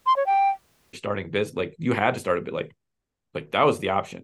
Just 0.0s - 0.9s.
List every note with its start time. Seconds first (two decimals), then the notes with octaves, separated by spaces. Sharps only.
0.06 C6
0.16 C#5
0.26 G5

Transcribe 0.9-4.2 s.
starting business like you had to start a bit like like that was the option.